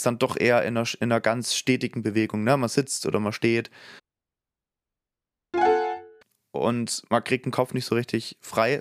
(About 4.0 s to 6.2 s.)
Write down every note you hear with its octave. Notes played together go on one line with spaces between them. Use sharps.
F4 A4 F#5 G#5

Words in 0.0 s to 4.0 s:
dann doch eher in einer, in einer ganz stetigen Bewegung. Ne? Man sitzt oder man steht